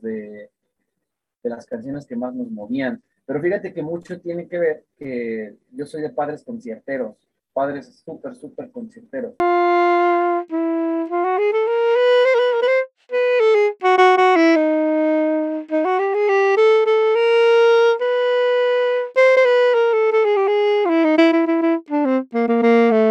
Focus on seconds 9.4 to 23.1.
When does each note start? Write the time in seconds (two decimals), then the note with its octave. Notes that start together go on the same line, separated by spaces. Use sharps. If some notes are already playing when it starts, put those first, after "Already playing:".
Already playing: F4
10.52 E4
11.10 F4
11.24 F#4
11.38 G#4
11.53 A4
11.67 A#4
11.96 B4
12.25 C5
12.35 A#4
12.39 B4
12.53 A#4
12.62 B4
12.67 C5
13.12 B4
13.40 A4
13.55 G#4
13.83 F#4
13.98 F#4
14.17 F#4
14.36 E4
14.56 D#4
15.71 D#4
15.85 F#4
15.99 G4
16.14 G#4
16.28 G4
16.57 A4
16.86 A4
17.15 A#4
18.01 B4
19.17 C5
19.36 C5
19.45 B4
19.74 A#4
19.93 A4
20.12 A4
20.25 G#4
20.36 G4
20.47 G#4
20.85 F4
20.89 E4
21.04 D#4
21.18 E4
21.33 E4
21.47 E4
21.62 E4
21.90 D4
22.05 C4
22.34 A#3
22.48 A#3
22.62 A#3
22.91 A3